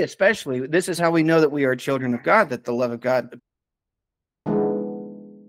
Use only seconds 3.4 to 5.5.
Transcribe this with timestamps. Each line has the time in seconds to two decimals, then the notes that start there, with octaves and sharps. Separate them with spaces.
4.46 D#3 F3 G#3 B3 D4 E4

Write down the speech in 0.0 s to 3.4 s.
especially. This is how we know that we are children of God, that the love of God